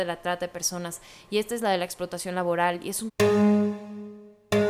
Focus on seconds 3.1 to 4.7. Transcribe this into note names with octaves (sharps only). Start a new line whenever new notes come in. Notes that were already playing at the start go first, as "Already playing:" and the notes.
G#3
G#3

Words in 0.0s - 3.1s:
la trata de personas, y esta es la de la explotación laboral, y es un